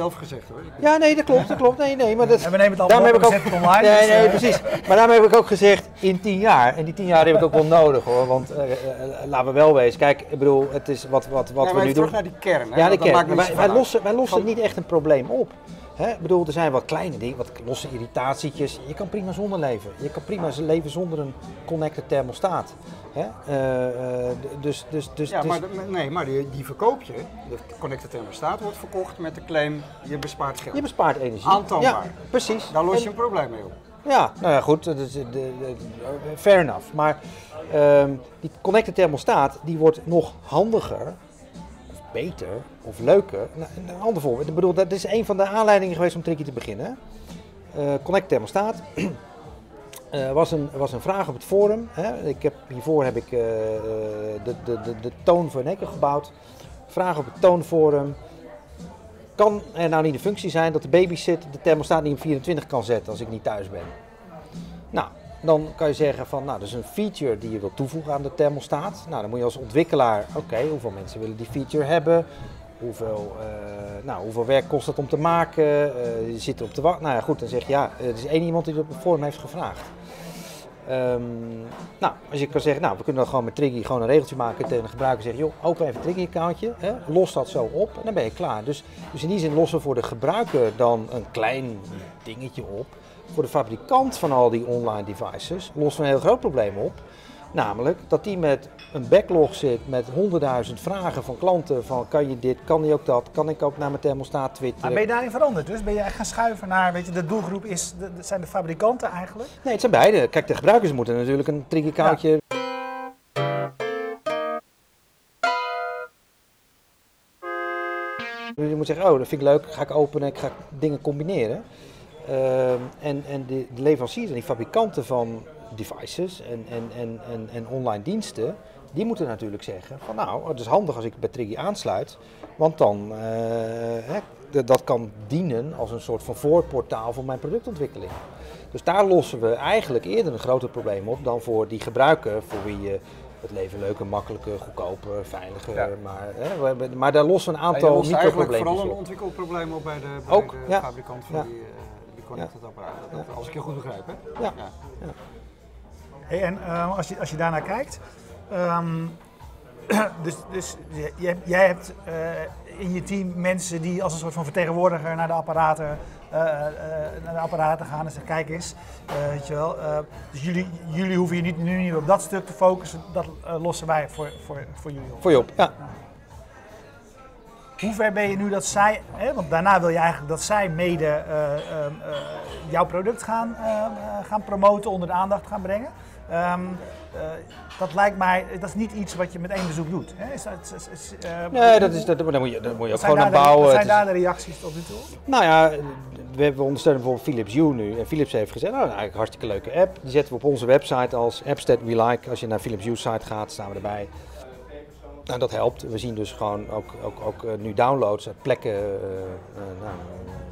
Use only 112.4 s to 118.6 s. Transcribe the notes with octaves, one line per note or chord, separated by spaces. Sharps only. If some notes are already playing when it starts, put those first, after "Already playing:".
C4 B4
C#3 E3 G3
A#3 C4 A4
A#3 D#4
B4 D#5 F5
F4 G#4 C5
A#3